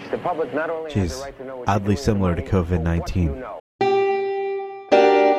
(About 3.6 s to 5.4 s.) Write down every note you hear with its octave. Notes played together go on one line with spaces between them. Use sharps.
G4
D4 F#4 G4 A#4 D5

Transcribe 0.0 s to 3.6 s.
The public not only has the right to know what you're oddly doing similar to COVID 19.